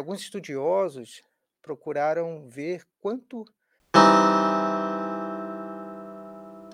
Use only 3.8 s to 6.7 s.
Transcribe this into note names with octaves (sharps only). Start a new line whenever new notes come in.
E3 G3 C4 D#4